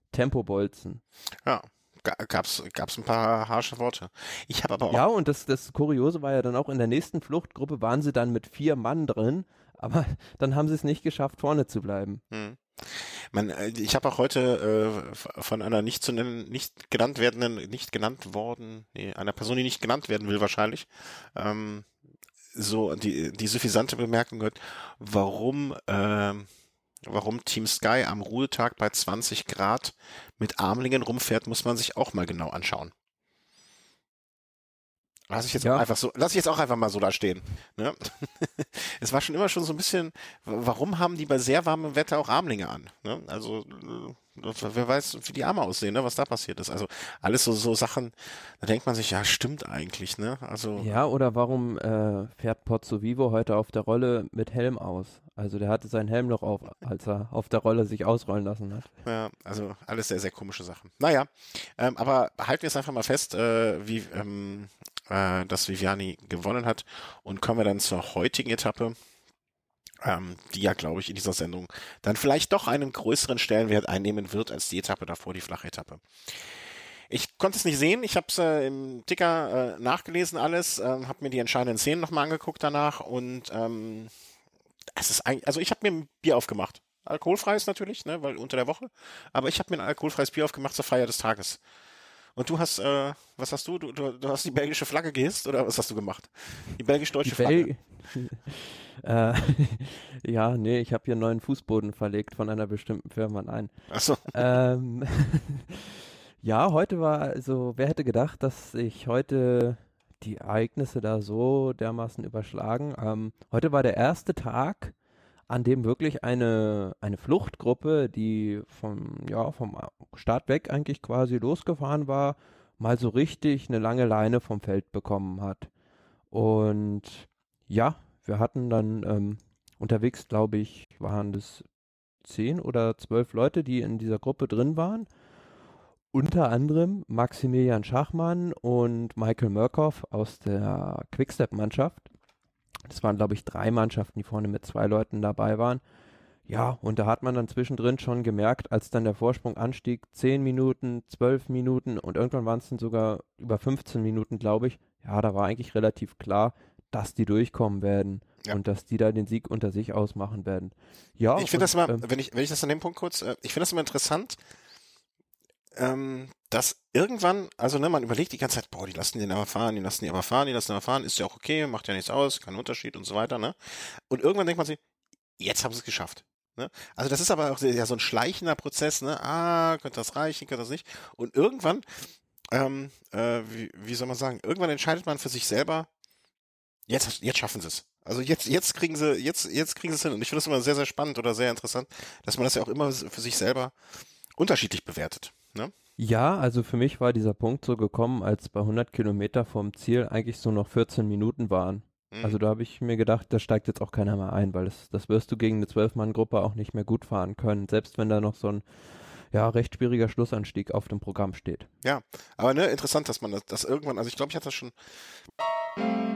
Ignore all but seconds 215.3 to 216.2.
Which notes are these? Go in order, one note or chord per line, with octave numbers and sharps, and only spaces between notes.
D#5 E5 A#5 C#6
G3 A3 C4 F5